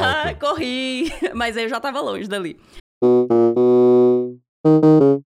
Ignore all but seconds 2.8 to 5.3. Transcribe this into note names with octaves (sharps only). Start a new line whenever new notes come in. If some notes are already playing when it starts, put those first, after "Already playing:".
B2
A#2
B2
D#3
D#3
C#3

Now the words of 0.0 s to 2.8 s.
aham, corri, mas aí eu já tava longe dali,